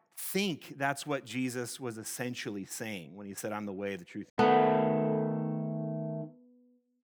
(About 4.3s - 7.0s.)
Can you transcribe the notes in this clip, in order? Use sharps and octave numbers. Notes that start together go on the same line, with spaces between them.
D#3 A3 B3 A4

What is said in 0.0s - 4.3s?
think that's what Jesus was essentially saying when he said, I'm the way, the truth,